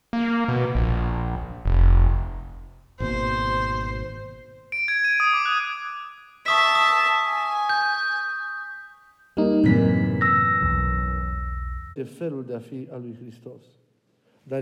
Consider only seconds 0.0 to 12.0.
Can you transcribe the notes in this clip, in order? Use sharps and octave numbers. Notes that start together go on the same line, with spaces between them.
A#3
B2
A#1
F1
G#1 B2 A#3 C5
D7
G#6
D#7
D#6
D6
F#6
E5 A5 C#6 D#6 B6
D#6
G#5
G6
G3 A#3 D#4
F#2 A2 C3 E3 A#3 B6
E6 A#6
B1 E2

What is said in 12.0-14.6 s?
e felul de a fi al lui Hristos. Dar